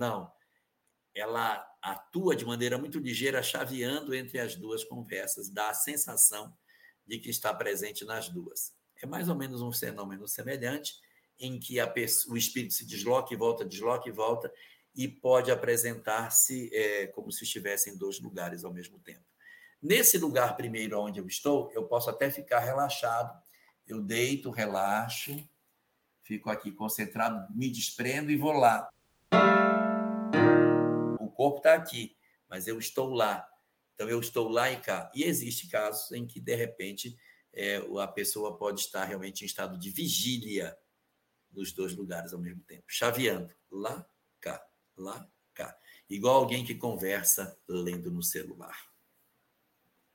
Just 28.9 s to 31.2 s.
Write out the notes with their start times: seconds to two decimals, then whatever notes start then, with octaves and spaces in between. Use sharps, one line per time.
29.32 G3 A3 E5 F5
30.33 A#2 D#3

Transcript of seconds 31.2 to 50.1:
O corpo está aqui, mas eu estou lá. Então eu estou lá e cá. E existe casos em que, de repente, é, a pessoa pode estar realmente em estado de vigília nos dois lugares ao mesmo tempo, chaveando lá, cá, lá, cá. Igual alguém que conversa lendo no celular.